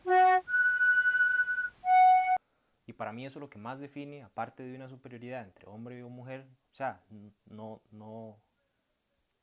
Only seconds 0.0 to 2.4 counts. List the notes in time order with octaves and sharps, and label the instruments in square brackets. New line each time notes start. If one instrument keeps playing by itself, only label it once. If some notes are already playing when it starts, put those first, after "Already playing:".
[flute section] F#4
F#6
F#5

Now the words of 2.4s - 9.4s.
Y para mí eso es lo que más define, aparte de una superioridad entre hombre y mujer, o sea, no, no,